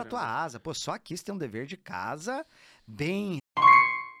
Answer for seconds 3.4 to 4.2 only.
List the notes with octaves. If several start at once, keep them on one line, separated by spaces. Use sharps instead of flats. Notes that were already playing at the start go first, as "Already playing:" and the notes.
C6
C#6
C7
C#7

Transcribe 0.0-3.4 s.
tua caramba. asa. Pô, só aqui você tem um dever de casa bem